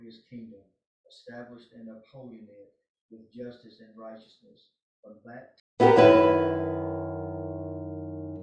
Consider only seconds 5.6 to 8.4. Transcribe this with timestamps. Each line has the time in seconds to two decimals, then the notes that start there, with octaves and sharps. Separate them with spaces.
5.80 B3 E4 F#4 G4 A#4
5.96 F#2 D#3 E4 B4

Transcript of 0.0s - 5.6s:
his kingdom, established and upholding it with justice and righteousness from that